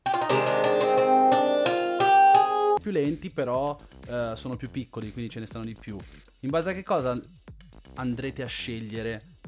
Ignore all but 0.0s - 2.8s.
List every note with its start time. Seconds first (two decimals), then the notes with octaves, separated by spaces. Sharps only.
0.06 G4
0.14 F4
0.21 D#4
0.29 C3 D#3 G#3 D4
0.47 D4
0.64 D4
0.81 C4
0.98 C4
1.32 D4
1.66 F4
2.00 G4
2.34 G#4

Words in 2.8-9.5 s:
più lenti però eh, sono più piccoli quindi ce ne stanno di più in base a che cosa andrete a scegliere